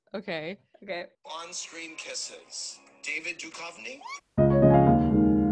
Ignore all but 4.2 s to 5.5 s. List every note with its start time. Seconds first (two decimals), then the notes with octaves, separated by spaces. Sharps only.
4.37 C#2 D#5
4.50 C#5
4.62 C#3 F3 G#3 D#5
4.70 G#5
4.74 F5
4.86 D#2 F5
5.11 D#3 G#3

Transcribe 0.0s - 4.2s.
Okay. Okay. On-screen kisses. David Duchovny,